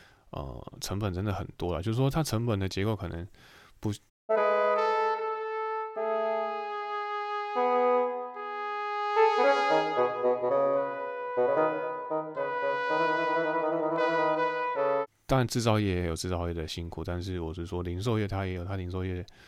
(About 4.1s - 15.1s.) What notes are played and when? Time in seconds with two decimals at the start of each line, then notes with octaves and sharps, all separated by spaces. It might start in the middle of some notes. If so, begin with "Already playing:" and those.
4.30 A3
4.36 G#3 B4
4.77 A4
5.17 A4
5.97 A3 G#4
7.56 B3
8.37 G#4
9.17 A4
9.38 B3
9.43 C#4
9.70 D#3
9.97 B2
10.24 B2
10.42 B2
10.50 C#3
10.76 B4
11.37 B2
11.47 C#3
11.56 D#3
12.11 D#3
12.37 C#3 B4
12.63 C#3
12.90 D#3
12.99 E3
13.08 D#3
13.18 E3
13.26 D#3
13.35 E3
13.45 D#3
13.54 E3
13.62 D#3
13.72 E3
13.81 D#3
13.91 E3
13.97 D#3 B4
14.08 E3
14.17 D#3
14.37 B4
14.76 C#3 A4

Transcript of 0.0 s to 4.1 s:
呃成本真的很多了。就是说，它成本的结构可能不